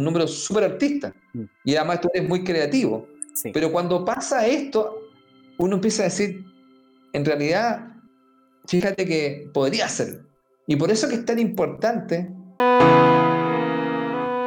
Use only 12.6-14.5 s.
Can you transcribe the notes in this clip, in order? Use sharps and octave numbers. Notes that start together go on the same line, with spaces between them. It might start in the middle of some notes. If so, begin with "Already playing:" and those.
Already playing: B3
C#3 E3
A#3
B3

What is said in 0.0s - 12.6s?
un número súper artista mm. y además tú eres muy creativo. Pero cuando pasa esto, uno empieza a decir, en realidad, fíjate que podría hacerlo. Y por eso que es tan importante